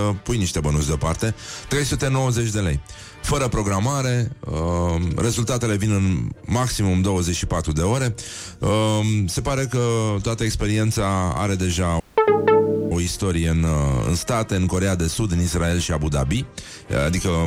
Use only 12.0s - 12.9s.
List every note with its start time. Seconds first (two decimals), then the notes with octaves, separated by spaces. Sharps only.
12.18 A4
12.28 G#2 E3 A3 D4 G#4
12.48 A4